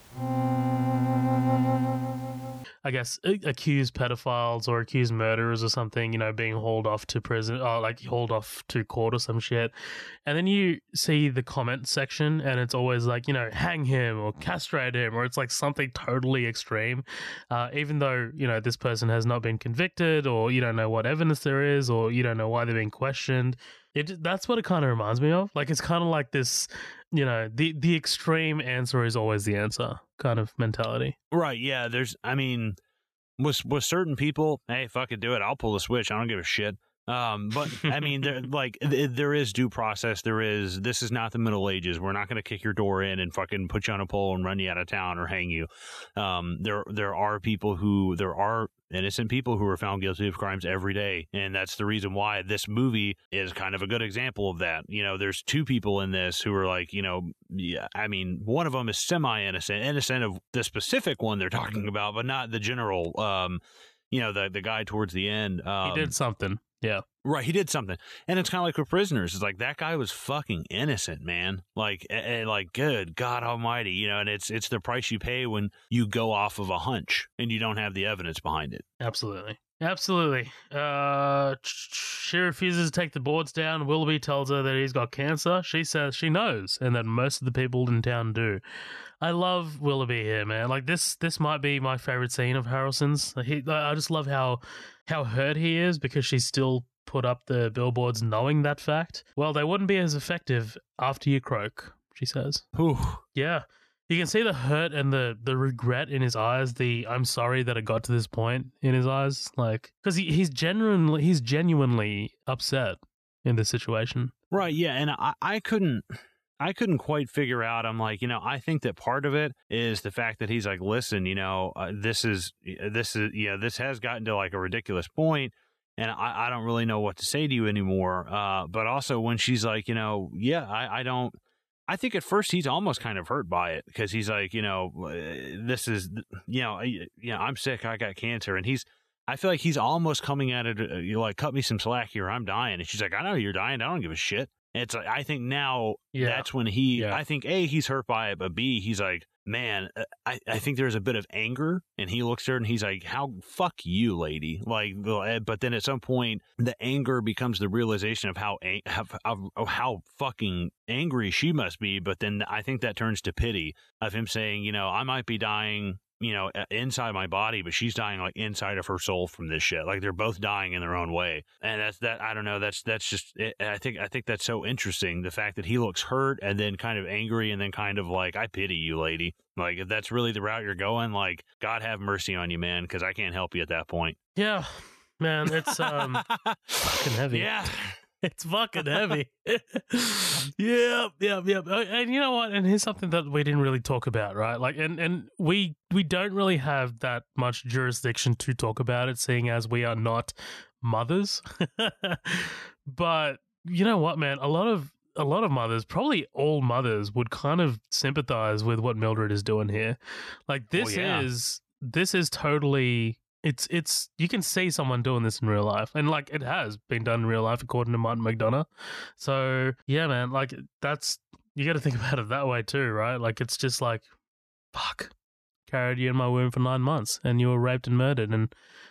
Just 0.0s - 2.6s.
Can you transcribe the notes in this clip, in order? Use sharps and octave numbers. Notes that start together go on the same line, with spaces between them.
B2 C4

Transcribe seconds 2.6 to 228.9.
I guess, accused pedophiles or accused murderers or something, you know, being hauled off to prison or like hauled off to court or some shit. And then you see the comment section and it's always like, you know, hang him or castrate him or it's like something totally extreme. Uh, even though, you know, this person has not been convicted or you don't know what evidence there is or you don't know why they're being questioned. It, that's what it kind of reminds me of. Like it's kind of like this you know, the the extreme answer is always the answer kind of mentality. Right. Yeah. There's, I mean, with with certain people, hey, fuck it, do it. I'll pull the switch. I don't give a shit. Um, but I mean, there like th- there is due process. There is. This is not the Middle Ages. We're not going to kick your door in and fucking put you on a pole and run you out of town or hang you. Um, there there are people who there are innocent people who are found guilty of crimes every day, and that's the reason why this movie is kind of a good example of that. You know, there's two people in this who are like, you know, yeah, I mean, one of them is semi innocent, innocent of the specific one they're talking about, but not the general. Um, you know, the the guy towards the end. Um, he did something. Yeah. Right, he did something, and it's kind of like with prisoners. It's like that guy was fucking innocent, man. Like, like, good God Almighty, you know. And it's it's the price you pay when you go off of a hunch and you don't have the evidence behind it. Absolutely. Absolutely. Uh, she refuses to take the boards down. Willoughby tells her that he's got cancer. She says she knows, and that most of the people in town do. I love Willoughby here, man. Like this, this might be my favorite scene of Harrelson's. He, I just love how how hurt he is because she's still put up the billboards knowing that fact. Well, they wouldn't be as effective after you croak. She says. Whew. Yeah. You can see the hurt and the the regret in his eyes. The I'm sorry that it got to this point in his eyes, like because he, he's genuinely he's genuinely upset in this situation. Right. Yeah. And I, I couldn't. I couldn't quite figure out. I'm like, you know, I think that part of it is the fact that he's like, listen, you know, uh, this is, this is, know, this has gotten to like a ridiculous point, and I, I don't really know what to say to you anymore. Uh, but also when she's like, you know, yeah, I, I don't, I think at first he's almost kind of hurt by it because he's like, you know, uh, this is, you know, you know, I'm sick, I got cancer, and he's, I feel like he's almost coming at it, uh, you like, cut me some slack here, I'm dying, and she's like, I know you're dying, I don't give a shit. And it's like, I think now Yeah. that's when he, Yeah. I think a he's hurt by it, but b he's like, man, uh, I, I think there's a bit of anger, and he looks at her and he's like, how fuck you, lady, like, uh, but then at some point the anger becomes the realization of how of, of how fucking angry she must be. But then I think that turns to pity of him saying, you know, I might be dying, you know, uh, inside my body, but she's dying like inside of her soul from this shit. Like they're both dying in their own way, and that's that. I don't know. That's that's just. It, I think I think that's so interesting. The fact that he looks hurt and then kind of angry and then kind of like, I pity you, lady. Like if that's really the route you're going, like God have mercy on you, man, because I can't help you at that point. Yeah, man, it's um fucking heavy. yeah. It's fucking heavy. yeah, yeah, yeah. Oh, and you know what? And here's something that we didn't really talk about, right? Like, and and we we don't really have that much jurisdiction to talk about it, seeing as we are not mothers. but you know what, man? A lot of a lot of mothers, probably all mothers, would kind of sympathize with what Mildred is doing here. Like, this oh, yeah. is this is totally it's it's you can see someone doing this in real life and like it has been done in real life according to martin McDonagh so yeah man like that's you got to think about it that way too right like it's just like fuck carried you in my womb for nine months and you were raped and murdered and